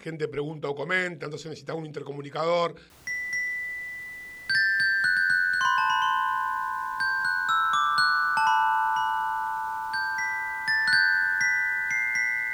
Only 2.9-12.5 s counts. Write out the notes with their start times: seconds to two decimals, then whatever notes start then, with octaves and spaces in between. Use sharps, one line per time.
3.07 B6
3.33 B6
4.50 G6
4.55 A6
4.80 G6
5.04 F#6
5.17 G6
5.30 F#6
5.53 F#6
5.61 C6
5.65 B5
5.78 A5
5.90 B5
6.02 C6
7.00 G6
7.25 F#6
7.49 E6
7.73 D6
7.98 F#6
8.37 A5
8.47 B5
8.96 B5
9.94 G6
10.18 B6
10.68 A6
10.88 F#6
10.93 G6
11.41 B6
11.91 C7
12.15 B6